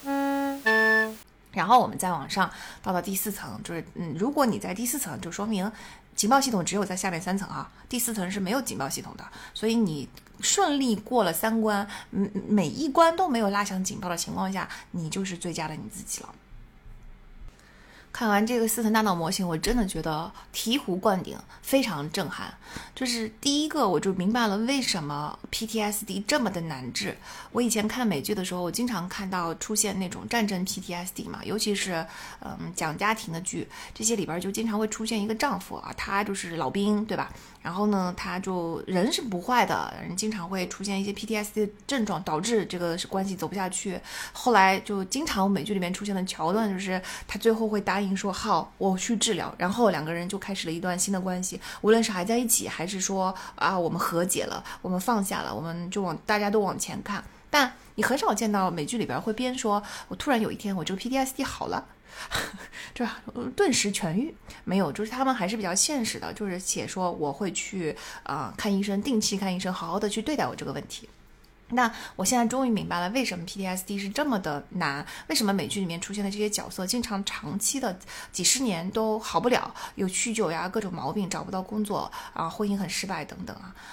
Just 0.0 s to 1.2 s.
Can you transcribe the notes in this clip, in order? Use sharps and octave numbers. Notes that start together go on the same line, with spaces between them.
C#4
A3 A6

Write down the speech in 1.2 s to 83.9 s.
然后我们再往上到了第四层，就是嗯，如果你在第四层，就说明警报系统只有在下面三层啊，第四层是没有警报系统的，所以你顺利过了三关，嗯，每一关都没有拉响警报的情况下，你就是最佳的你自己了。看完这个四层大脑模型，我真的觉得醍醐灌顶，非常震撼。就是第一个，我就明白了为什么 PTSD 这么的难治。我以前看美剧的时候，我经常看到出现那种战争 PTSD 嘛，尤其是 嗯讲家庭的剧，这些里边就经常会出现一个丈夫啊，他就是老兵，对吧？然后呢，他就人是不坏的，人经常会出现一些 PTSD 的症状，导致这个关系走不下去。后来就经常美剧里面出现的桥段，就是他最后会答应说好，我去治疗，然后两个人就开始了一段新的关系。无论是还在一起，还是说啊我们和解了，我们放下了，我们就往大家都往前看。但你很少见到美剧里边会编说，我突然有一天我这个 PTSD 好了。对吧？顿时痊愈没有？就是他们还是比较现实的，就是且说我会去啊看医生，定期看医生，好好的去对待我这个问题。那我现在终于明白了，为什么 PTSD 是这么的难？为什么美剧里面出现的这些角色，经常长期的几十年都好不了，有酗酒呀，各种毛病，找不到工作啊，婚姻很失败等等啊，